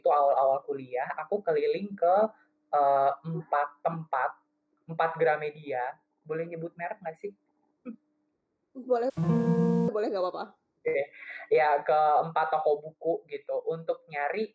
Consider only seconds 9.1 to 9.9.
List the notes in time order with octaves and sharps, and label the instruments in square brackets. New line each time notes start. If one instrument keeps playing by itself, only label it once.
[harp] E3
F3
A#3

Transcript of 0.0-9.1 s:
itu awal-awal kuliah, aku keliling ke uh, empat tempat, empat Gramedia. Boleh nyebut merek nggak sih? Boleh,